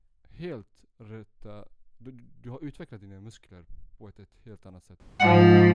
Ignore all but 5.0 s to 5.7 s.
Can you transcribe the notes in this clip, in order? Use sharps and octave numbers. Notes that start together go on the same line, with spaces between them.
G#2 F3 F#5